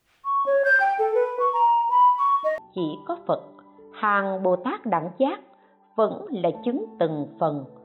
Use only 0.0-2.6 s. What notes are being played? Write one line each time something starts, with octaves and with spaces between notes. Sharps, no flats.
C#6
C#5
G6
G5
A4
B4
C#6
A#5
B5
C#6
D#5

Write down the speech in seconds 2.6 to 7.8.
chỉ có phật. Hàng bồ tát đẳng giác vẫn là chứng từng phần,